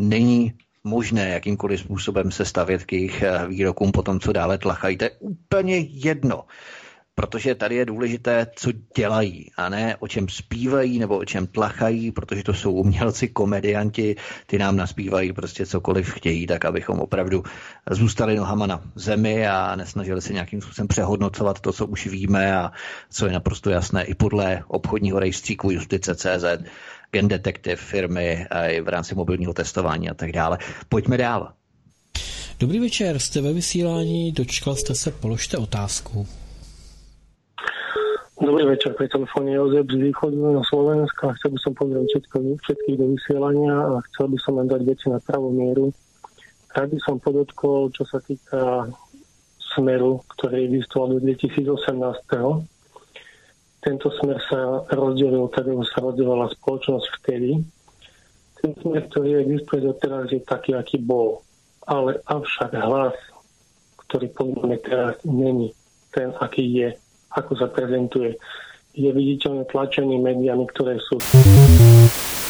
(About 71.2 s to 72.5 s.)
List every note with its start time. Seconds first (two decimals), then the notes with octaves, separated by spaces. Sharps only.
71.34 C3
71.45 G2
71.56 C#3
71.68 E2
71.79 A#2